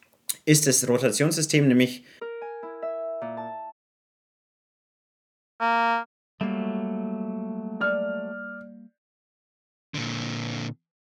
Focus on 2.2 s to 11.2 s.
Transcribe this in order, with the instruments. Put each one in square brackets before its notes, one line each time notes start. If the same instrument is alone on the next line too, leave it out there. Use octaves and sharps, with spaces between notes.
[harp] A#4
G#5
E4
E5
A#2
A5
[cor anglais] A#3
[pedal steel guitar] F#3 A3 [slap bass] G3 A#3
[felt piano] D5 F6
[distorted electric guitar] A#2 D3